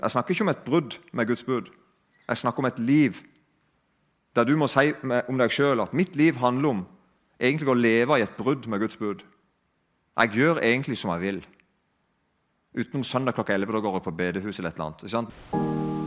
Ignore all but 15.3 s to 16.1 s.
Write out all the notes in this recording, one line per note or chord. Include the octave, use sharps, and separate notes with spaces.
D#3 G3 A#3 G#5